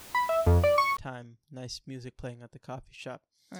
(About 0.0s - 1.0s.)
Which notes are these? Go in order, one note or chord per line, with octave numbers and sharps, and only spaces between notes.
B5
E5
F2
D5
C#6